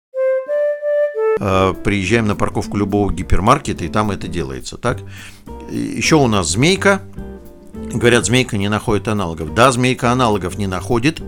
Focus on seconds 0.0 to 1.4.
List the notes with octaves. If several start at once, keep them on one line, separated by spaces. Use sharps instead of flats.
C5
D5
D5
A4